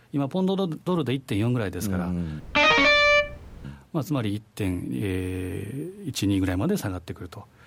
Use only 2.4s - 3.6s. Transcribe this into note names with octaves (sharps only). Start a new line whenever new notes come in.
D4
D#5
A#4
C#4
D5